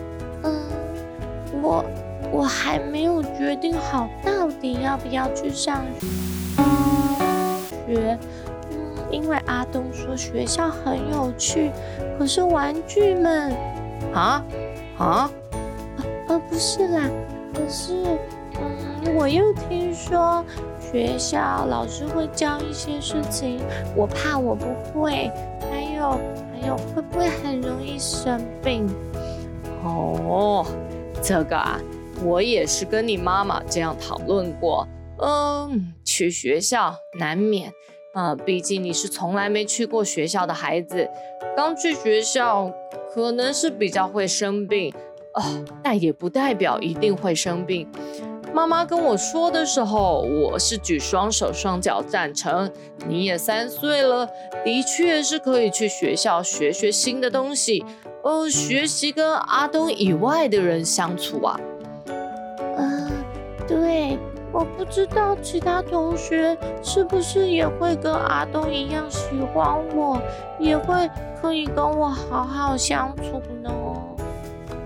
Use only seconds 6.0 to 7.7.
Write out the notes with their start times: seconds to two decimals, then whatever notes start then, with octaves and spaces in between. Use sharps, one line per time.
6.02 E2 F#3
6.58 F#1 C2 C3 C#4 D4
7.20 F#3 F#4 D5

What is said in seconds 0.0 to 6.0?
：“嗯，我我还没有决定好到底要不要去上